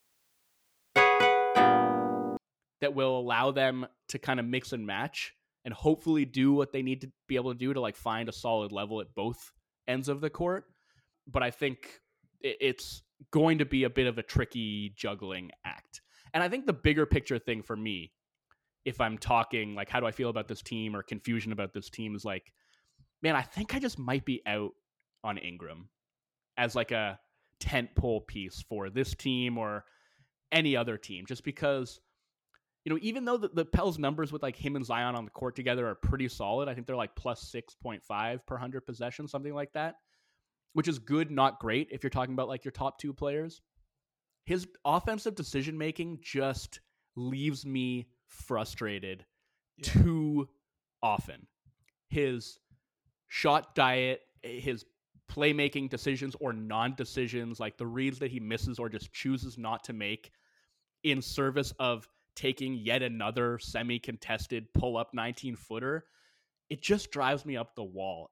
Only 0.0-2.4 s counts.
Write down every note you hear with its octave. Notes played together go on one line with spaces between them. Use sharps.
G#4 B4 C#5 F#5
B4 F#5
G2 A#2 B3 G5